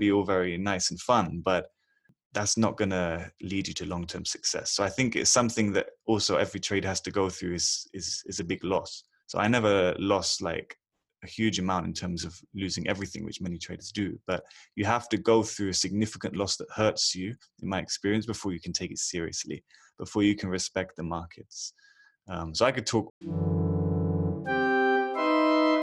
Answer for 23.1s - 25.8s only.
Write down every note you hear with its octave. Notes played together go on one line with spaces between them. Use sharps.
F#2 D3 E3
C4 G4 G5
D#4 B4 E5 C6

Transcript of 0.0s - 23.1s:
be all very nice and fun but that's not going to lead you to long-term success. So i think it's something that also every trade has to go through is is is a big loss. So i never lost like a huge amount in terms of losing everything which many traders do but you have to go through a significant loss that hurts you in my experience before you can take it seriously before you can respect the markets. Um, so I could talk